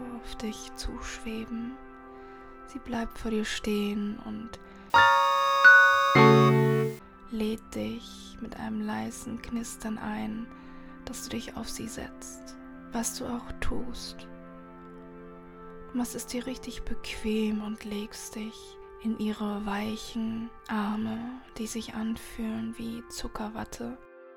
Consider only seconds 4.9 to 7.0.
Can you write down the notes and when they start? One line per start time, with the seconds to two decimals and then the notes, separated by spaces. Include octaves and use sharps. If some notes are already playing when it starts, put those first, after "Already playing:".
4.94 C#5 A#5 D#6 F6 A6
5.64 F#6
6.15 C#3 A3 F#4 A4 C7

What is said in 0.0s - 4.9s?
auf dich zuschweben. Sie bleibt vor dir stehen und